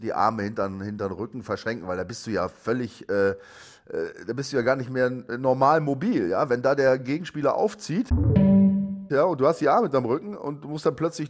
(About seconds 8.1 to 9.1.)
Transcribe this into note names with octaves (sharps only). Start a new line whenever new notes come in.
E2
G2
A2
D3
G3